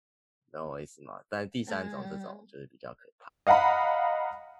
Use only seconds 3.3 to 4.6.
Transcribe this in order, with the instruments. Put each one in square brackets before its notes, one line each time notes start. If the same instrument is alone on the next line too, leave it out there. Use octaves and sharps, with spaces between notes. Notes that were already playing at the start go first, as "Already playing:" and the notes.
[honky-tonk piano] D#5 F5 F#5 A#5 B5